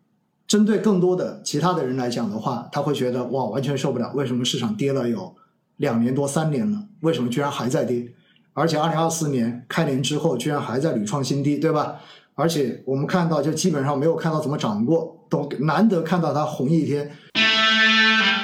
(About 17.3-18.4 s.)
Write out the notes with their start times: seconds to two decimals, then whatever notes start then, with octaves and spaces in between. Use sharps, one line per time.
17.37 A3
18.21 G3